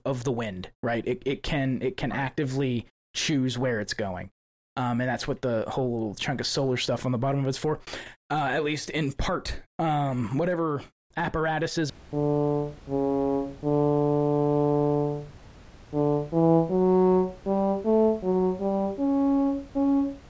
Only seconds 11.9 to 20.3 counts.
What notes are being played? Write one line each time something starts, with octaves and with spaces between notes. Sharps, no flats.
D3
C#3
D3
D3
E3
F#3
G3
A3
F#3
G3
C#4
C#4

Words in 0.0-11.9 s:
of the wind, right? It it can it can actively choose where it's going. Um and that's what the whole little chunk of solar stuff on the bottom of it's for. Uh at least in part. Um whatever apparatuses